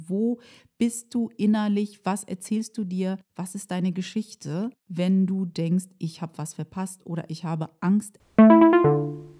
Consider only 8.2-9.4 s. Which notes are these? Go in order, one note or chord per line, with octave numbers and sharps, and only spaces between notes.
A3
E4
E4
F4
D3